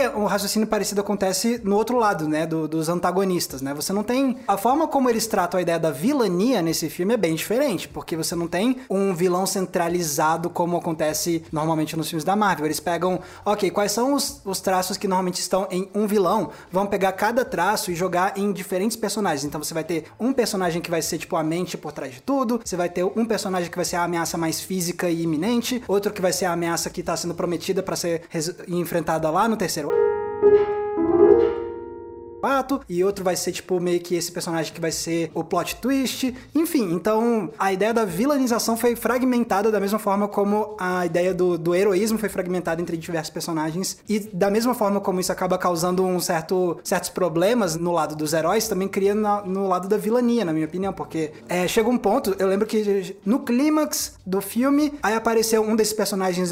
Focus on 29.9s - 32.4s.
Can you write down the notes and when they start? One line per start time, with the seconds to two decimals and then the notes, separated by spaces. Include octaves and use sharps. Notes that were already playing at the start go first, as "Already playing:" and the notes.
Already playing: G#4 A#4
30.42 G#4
30.97 E4
31.05 F4
31.12 G4
31.19 G#4
31.26 A#4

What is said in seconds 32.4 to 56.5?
ato, e outro vai ser tipo meio que esse personagem que vai ser o plot twist. Enfim, então a ideia da vilanização foi fragmentada da mesma forma como a ideia do, do heroísmo foi fragmentada entre diversos personagens, e da mesma forma como isso acaba causando um certo, certos problemas no lado dos heróis, também cria na, no lado da vilania, na minha opinião, porque é, chega um ponto, eu lembro que no clímax do filme, aí apareceu um desses personagens